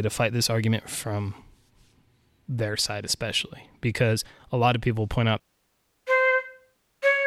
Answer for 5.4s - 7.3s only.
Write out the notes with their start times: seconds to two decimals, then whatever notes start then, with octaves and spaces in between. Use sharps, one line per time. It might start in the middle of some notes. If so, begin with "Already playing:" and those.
6.08 C5
7.03 C#5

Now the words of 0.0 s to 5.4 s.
to fight this argument from their side, especially because a lot of people point out